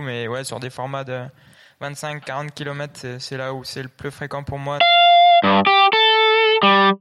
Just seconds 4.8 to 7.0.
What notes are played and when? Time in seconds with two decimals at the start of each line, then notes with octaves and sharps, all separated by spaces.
4.81 F5
5.44 G2
5.67 G4
5.93 A4
6.63 G3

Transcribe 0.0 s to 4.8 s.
Mais ouais, sur des formats de 25, 40 km, c'est là où c'est le plus fréquent pour moi.